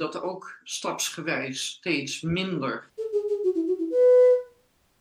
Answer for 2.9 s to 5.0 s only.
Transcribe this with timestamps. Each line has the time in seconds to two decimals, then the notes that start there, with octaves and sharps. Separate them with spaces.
2.98 A4
3.13 G#4
3.29 G#4
3.43 F#4
3.55 E4
3.67 F#4
3.79 E4
3.90 B4